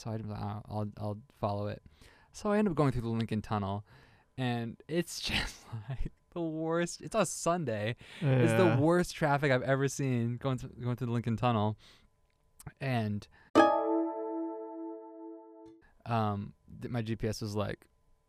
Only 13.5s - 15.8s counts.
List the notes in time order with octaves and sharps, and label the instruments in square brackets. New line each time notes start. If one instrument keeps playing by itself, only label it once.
[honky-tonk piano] E4 A4 [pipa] D5 D#5 G#5